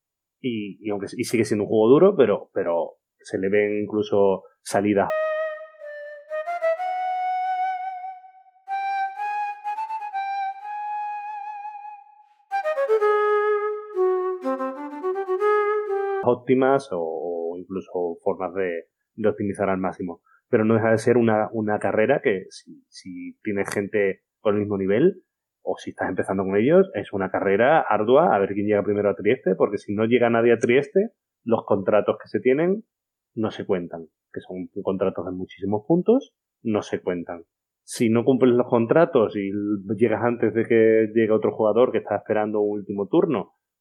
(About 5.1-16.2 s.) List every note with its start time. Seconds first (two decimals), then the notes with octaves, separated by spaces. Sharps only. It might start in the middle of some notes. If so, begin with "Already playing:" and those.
Already playing: D#5
5.81 D5
6.29 D#5
6.46 F5
6.61 E5
6.77 F#5
8.68 G5
9.16 G#5
9.65 G#5
9.76 A5
9.88 A5
9.99 G#5
10.12 G5
10.60 G#5
12.51 G5
12.63 D#5
12.76 C#5
12.88 A4
13.00 G#4
13.94 F#4
14.42 C4
14.58 C4
14.75 D4
14.90 D4
15.02 F#4
15.14 G4
15.26 F#4
15.38 G#4
15.87 G4